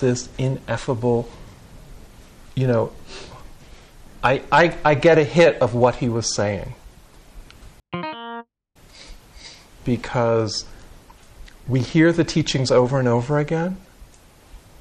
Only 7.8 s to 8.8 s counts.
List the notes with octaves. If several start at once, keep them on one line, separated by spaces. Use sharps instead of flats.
F3
D#4
A#3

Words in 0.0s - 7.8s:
this ineffable, you know, I, I, I get a hit of what he was saying